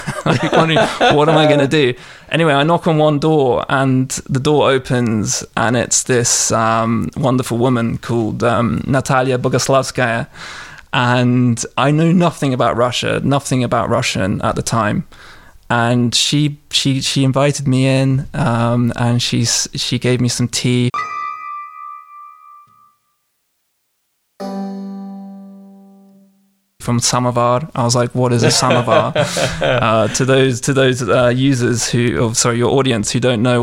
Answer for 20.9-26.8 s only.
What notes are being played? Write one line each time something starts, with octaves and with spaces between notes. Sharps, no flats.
D6 D#6 B6
G3 B3